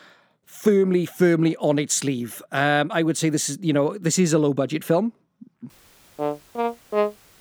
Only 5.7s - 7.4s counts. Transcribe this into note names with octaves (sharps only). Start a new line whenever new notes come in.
D3
A#3
G#3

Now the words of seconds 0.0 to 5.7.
firmly, firmly on its sleeve. Um, I would say this is, you know, this is a low-budget film,